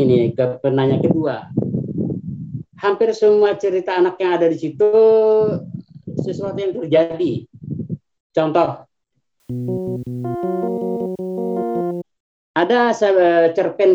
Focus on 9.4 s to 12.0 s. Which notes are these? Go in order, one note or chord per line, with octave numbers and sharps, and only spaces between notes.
B2
F#3
B2
B2
F4
F#3
A#3
F#3
F#3
F#3
A#3
F4
F3